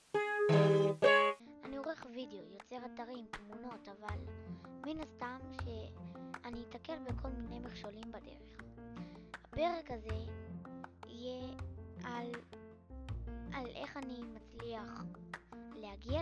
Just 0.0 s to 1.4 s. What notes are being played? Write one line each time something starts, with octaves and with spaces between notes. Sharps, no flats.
G#4
D#3 G3
G#3 C5 C#5